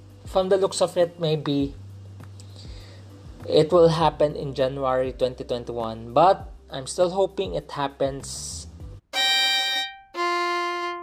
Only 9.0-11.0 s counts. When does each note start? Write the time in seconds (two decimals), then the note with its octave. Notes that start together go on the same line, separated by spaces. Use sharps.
9.14 G5 A#6
10.16 F4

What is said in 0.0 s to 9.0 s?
from the looks of it, maybe it will happen in January 2021. But I'm still hoping it happens